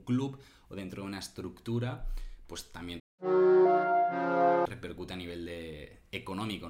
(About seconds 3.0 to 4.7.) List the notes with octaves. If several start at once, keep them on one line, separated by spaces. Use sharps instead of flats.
D#3 F#3 F#4
F5
C#3 F3